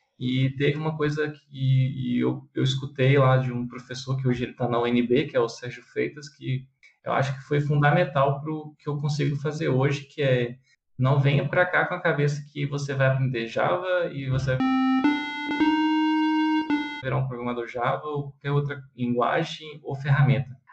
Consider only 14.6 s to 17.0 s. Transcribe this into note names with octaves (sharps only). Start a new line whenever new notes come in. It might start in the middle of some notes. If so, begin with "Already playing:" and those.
Already playing: C4
D4
D4
D#4
D4